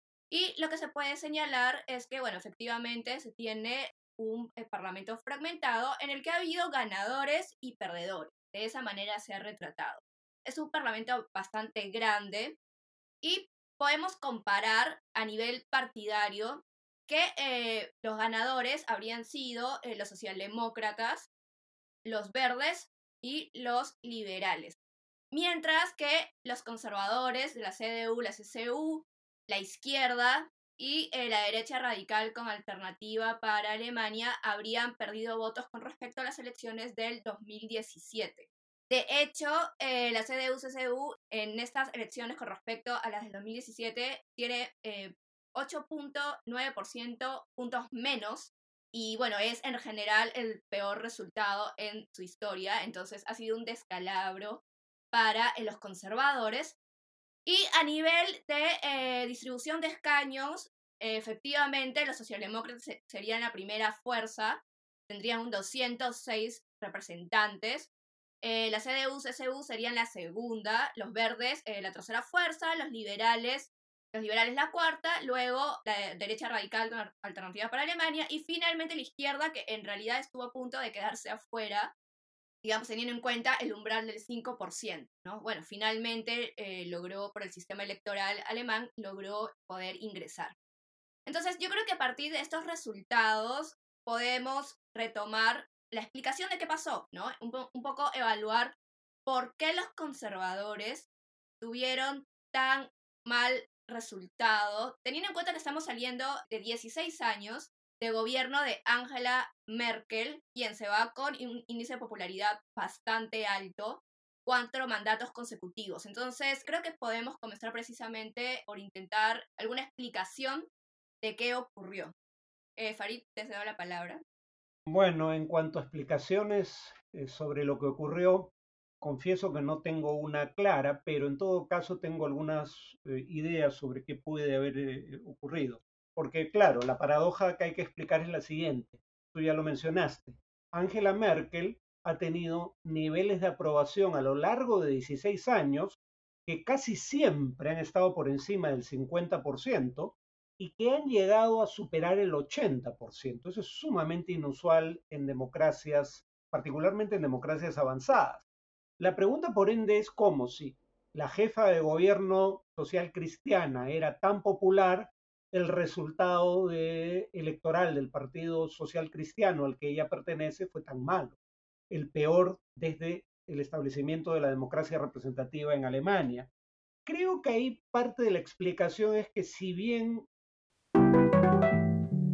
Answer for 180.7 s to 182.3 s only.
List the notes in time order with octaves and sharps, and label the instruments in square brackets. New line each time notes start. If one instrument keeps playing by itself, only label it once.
[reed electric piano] C#2 C#3 G3 B3 E4 [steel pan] G4
[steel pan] B4
[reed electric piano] F#2 E3 G3 [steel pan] C#5
[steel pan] F#4
G4
E5
[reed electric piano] G2 E3 A3
D3 F#3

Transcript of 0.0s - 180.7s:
y lo que se puede señalar es que, bueno, efectivamente se tiene un eh, parlamento fragmentado en el que ha habido ganadores y perdedores. De esa manera se ha retratado. Es un parlamento bastante grande y podemos comparar a nivel partidario que eh, los ganadores habrían sido los socialdemócratas, los verdes y los liberales. Mientras que los conservadores de la CDU, la CCU, la izquierda y eh, la derecha radical con alternativa para Alemania habrían perdido votos con respecto a las elecciones del 2017. De hecho, eh, la CDU-CSU en estas elecciones con respecto a las del 2017 tiene 8.9% eh, puntos menos y bueno, es en general el peor resultado en su historia, entonces ha sido un descalabro para eh, los conservadores. Y a nivel de eh, distribución de escaños, efectivamente los socialdemócratas serían la primera fuerza, tendrían un 206 representantes. Eh, la CDU-CSU serían la segunda, los verdes la tercera fuerza, los liberales los liberales la cuarta, luego la derecha radical alternativa para Alemania y finalmente la izquierda que en realidad estuvo a punto de quedarse afuera, digamos teniendo en cuenta el umbral del 5%, ¿no? Bueno, finalmente eh, logró por el sistema electoral alemán, logró poder ingresar. Entonces yo creo que a partir de estos resultados podemos retomar la explicación de qué pasó, ¿no? Un, un poco evaluar por qué los conservadores tuvieron tan mal resultado, teniendo en cuenta que estamos saliendo de 16 años de gobierno de Angela Merkel, quien se va con un índice de popularidad bastante alto, cuatro mandatos consecutivos. Entonces, creo que podemos comenzar precisamente por intentar alguna explicación de qué ocurrió. Eh, Farid, te cedo la palabra. Bueno, en cuanto a explicaciones eh, sobre lo que ocurrió, confieso que no tengo una clara, pero en todo caso tengo algunas eh, ideas sobre qué puede haber ocurrido. Porque claro, la paradoja que hay que explicar es la siguiente. Tú ya lo mencionaste. Angela Merkel ha tenido niveles de aprobación a lo largo de 16 años que casi siempre han estado por encima del 50% y que han llegado a superar el 80%. Eso es sumamente inusual en democracias, particularmente en democracias avanzadas. La pregunta, por ende, es cómo si la jefa de gobierno social cristiana era tan popular, el resultado electoral del Partido Social Cristiano al que ella pertenece fue tan malo, el peor desde el establecimiento de la democracia representativa en Alemania. Creo que ahí parte de la explicación es que si bien